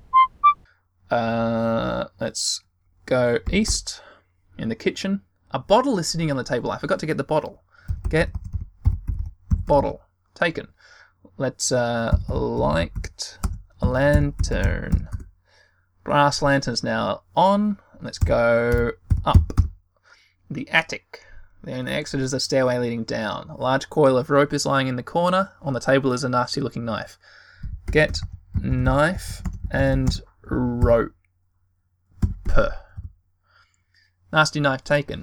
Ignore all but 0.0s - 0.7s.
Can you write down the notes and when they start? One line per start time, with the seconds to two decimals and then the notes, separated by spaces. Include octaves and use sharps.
0.14 C6
0.44 D6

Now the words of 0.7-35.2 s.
Uh, let's go east in the kitchen. A bottle is sitting on the table. I forgot to get the bottle. Get bottle. Taken. Let's uh, light a lantern. Brass lanterns now on. Let's go up. The attic. The only exit is the stairway leading down. A large coil of rope is lying in the corner. On the table is a nasty looking knife. Get knife and rope. Nasty knife taken.